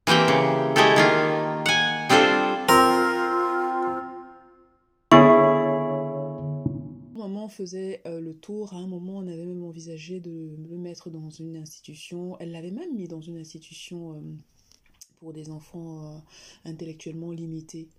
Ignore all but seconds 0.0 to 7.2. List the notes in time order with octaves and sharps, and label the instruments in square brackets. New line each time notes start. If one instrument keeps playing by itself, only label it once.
[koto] E3 A#3 C4 G4 G5
C#3
G#3 A3 E4 G4 A4
D#3 A#3 F4
F#5 G#5
G3 C4 D4 F4 A4 C5
[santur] C4 [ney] F4 [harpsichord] A#4
[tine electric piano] D3 C#5 [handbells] B3 C#6 [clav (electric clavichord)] E4 G#4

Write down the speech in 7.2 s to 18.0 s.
maman faisait euh, le tour, à un moment, on avait même envisagé de le mettre dans une institution. Elle l'avait même mis dans une institution euh, pour des enfants euh, intellectuellement limités.